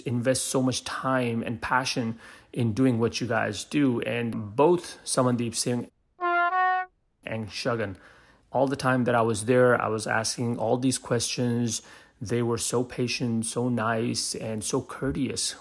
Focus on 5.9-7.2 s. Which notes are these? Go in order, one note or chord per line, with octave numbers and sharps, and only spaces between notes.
F4
F#4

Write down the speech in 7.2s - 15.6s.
and Shagan, all the time that I was there, I was asking all these questions. They were so patient, so nice, and so courteous